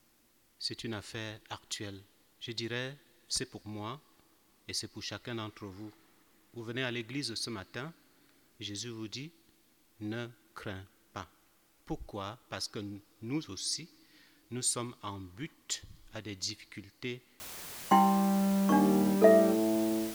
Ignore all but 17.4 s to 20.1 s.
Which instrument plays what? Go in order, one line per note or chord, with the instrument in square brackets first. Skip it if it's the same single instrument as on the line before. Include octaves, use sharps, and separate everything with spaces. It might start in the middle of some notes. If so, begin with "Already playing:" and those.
[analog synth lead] G3 [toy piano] E4 G5 C6
[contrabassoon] D#2 [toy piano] D4 C#6
[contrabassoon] A2 [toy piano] A4 E5